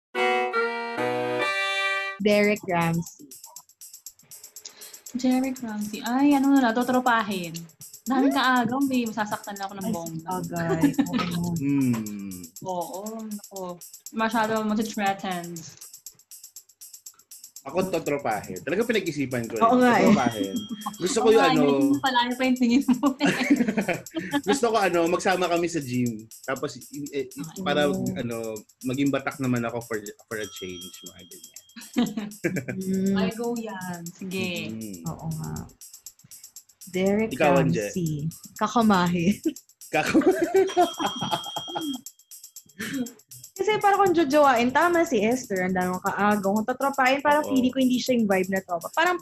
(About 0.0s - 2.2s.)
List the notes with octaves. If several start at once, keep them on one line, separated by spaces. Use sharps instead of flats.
A#3 B3 F#4
A#3 G4 A#4
B2 D#4
G4 D5